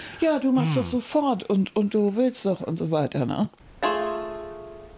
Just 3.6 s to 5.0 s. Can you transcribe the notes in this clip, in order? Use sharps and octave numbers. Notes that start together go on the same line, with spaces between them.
A3 F4 G#4 A5